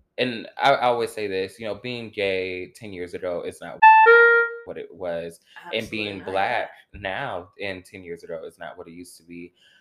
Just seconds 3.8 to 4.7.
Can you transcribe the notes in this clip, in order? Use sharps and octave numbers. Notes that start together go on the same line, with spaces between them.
A5
A#4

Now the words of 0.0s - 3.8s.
and I, I always say this, you know, being gay 10 years ago is not